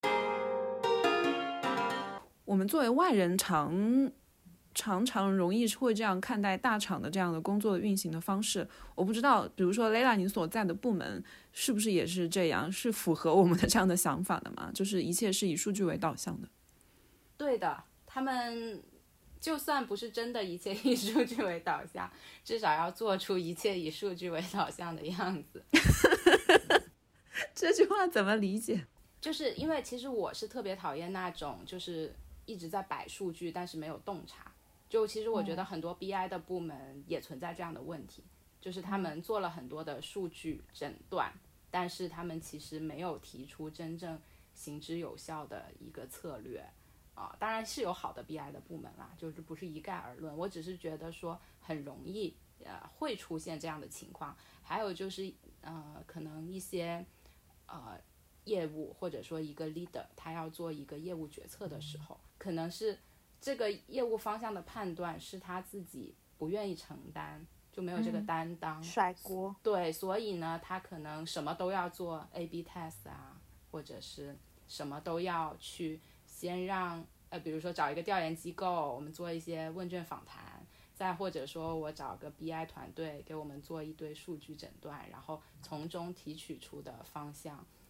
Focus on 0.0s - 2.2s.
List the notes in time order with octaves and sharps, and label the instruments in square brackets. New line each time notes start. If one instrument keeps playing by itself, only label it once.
[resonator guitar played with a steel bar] G#2 G3 A#3 G#4 C5
G4 A#4
F4 G#4
C#4 F4
G2 G3 A#3 C4
A#3
C4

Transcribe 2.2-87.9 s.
我们作为外人常常常容易会这样看待大厂的这样的工作的运行的方式。我不知道，比如说 Lela 你所在的部门是不是也是这样，是符合我们的这样的想法的吗？就是一切是以数据为导向的。对的，他们就算不是真的一切以数据为导向，至少要做出一切以数据为导向的样子。这句话怎么理解？就是因为其实我是特别讨厌那种就是一直在摆数据，但是没有洞察。就其实我觉得很多 BI 的部门也存在这样的问题，就是他们做了很多的数据诊断，但是他们其实没有提出真正行之有效的一个策略。啊，当然是有好的 BI 的部门啦，就是不是一概而论。我只是觉得说很容易，呃，会出现这样的情况。还有就是，呃，可能一些，呃，业务或者说一个 leader，他要做一个业务决策的时候，可能是 这个业务方向的判断是他自己不愿意承担，就没有这个担当。甩锅。对，所以呢，他可能什么都要做 A/B test 啊，或者是 什么都要去先让呃，比如说找一个调研机构，我们做一些问卷访谈，再或者说我找个 BI 团队给我们做一堆数据诊断，然后从中提取出的方向，